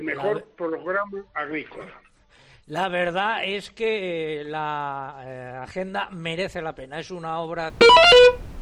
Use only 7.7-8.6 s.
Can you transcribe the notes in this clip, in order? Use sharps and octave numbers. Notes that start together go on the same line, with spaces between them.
A#4
B5
E5
F5
B4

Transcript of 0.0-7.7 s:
mejor programa agrícola. La verdad es que eh, la eh, agenda merece la pena, es una obra